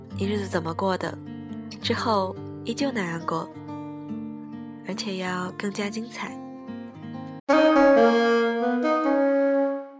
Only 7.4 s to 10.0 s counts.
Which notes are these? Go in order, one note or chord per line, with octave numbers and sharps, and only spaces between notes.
C#4
D#4
C#4
A#3
B3
D#4
C#4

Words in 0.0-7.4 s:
你日子怎么过的？之后依旧那样过，而且要更加精彩。